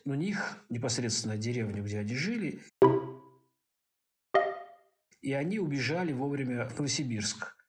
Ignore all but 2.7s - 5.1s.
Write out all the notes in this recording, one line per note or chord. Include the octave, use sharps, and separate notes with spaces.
C3 E4 B5
G4 D#5 F5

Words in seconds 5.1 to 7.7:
И они убежали вовремя в Новосибирск.